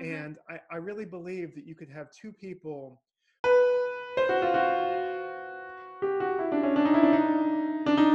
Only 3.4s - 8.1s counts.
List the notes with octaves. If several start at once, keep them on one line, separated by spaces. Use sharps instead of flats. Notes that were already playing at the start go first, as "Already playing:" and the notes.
B4
C5
F#4
F4
F#4
G4
F#4
E4
D4
C#4
D4
D#4
E4
D4
D#4
D4
D#4